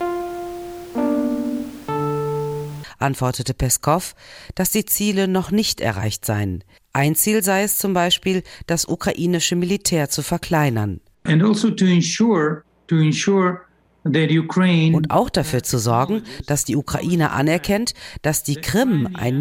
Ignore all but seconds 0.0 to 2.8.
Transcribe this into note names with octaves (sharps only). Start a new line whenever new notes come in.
F4
A#3 B3 D4
D3 A4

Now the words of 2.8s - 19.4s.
antwortete Peskov, dass die Ziele noch nicht erreicht seien. Ein Ziel sei es zum Beispiel, das ukrainische Militär zu verkleinern. And also to ensure, to ensure und auch dafür zu sorgen, dass die Ukraine anerkennt, dass die Krim ein